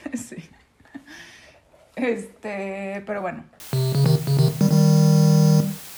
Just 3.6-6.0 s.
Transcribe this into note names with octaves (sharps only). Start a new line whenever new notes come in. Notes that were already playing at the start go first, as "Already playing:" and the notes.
C3
C#3
C3 D#3
C#3
C3 D#3
D#3 G3
D#3 G3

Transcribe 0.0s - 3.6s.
Sí. Este, pero bueno,